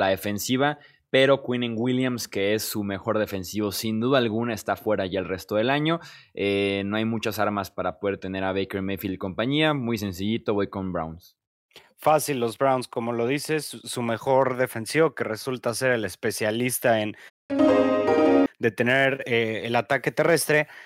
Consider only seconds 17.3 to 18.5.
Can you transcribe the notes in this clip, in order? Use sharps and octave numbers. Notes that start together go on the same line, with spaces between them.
C#4
C4 D#4
G#4 C5
G4 A#4
D#4
C#4 F4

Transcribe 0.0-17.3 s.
la defensiva pero Quinn Williams, que es su mejor defensivo, sin duda alguna está fuera ya el resto del año. Eh, no hay muchas armas para poder tener a Baker Mayfield y compañía. Muy sencillito, voy con Browns. Fácil los Browns, como lo dices, su mejor defensivo, que resulta ser el especialista en